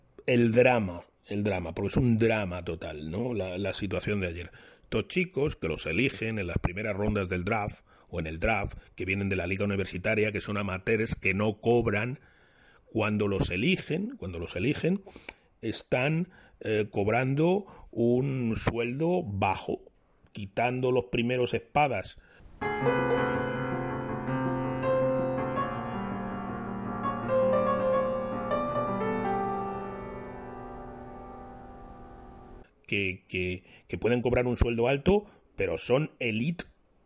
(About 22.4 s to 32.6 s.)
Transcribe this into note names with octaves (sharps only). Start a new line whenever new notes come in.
D2 G#4
C3
B4
F3
B4
D2
D2
C3
F3
D2
D2
C3
F3
D2
D2 C5
C3
F3
D2
A#1 C#5
A#2
G3
A#1
A#1
A#2
G3
A#1
A#1 C#5
A#2
C5
G3
D5
A#1
C#5
A#1 C5
A#2 C#5
G3
A#1
E2 D5
B2
D5
G3
A4
E2
G4